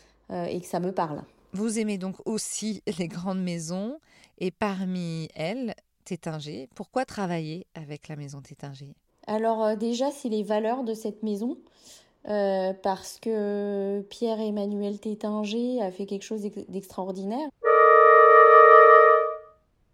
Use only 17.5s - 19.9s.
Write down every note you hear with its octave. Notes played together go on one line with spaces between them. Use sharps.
A4 A#4 D5 D#5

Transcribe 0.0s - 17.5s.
et que ça me parle. Vous aimez donc aussi les grandes maisons et parmi elles, Pourquoi travailler avec la maison Tétinger? Alors déjà, c'est les valeurs de cette maison. Euh, parce que Pierre-Emmanuel Tétinger a fait quelque chose d'extraordinaire.